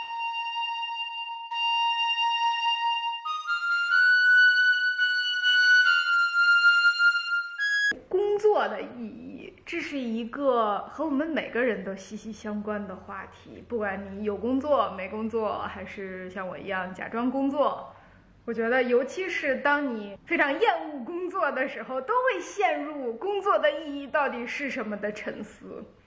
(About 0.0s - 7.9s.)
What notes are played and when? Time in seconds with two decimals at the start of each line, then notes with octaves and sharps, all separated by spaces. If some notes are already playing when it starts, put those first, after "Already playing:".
Already playing: A#5
1.51 A#5
3.25 D#6
3.47 F6
3.69 F6
3.90 F#6
4.98 F#6
5.42 F#6
5.85 F6
7.58 G#6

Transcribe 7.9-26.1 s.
《工作的意义》。这是一个和我们每个人都息息相关的话题，不管你有工作没工作，还是像我一样假装工作。我觉得，尤其是当你非常厌恶工作的时候，都会陷入工作的意义到底是什么的沉思。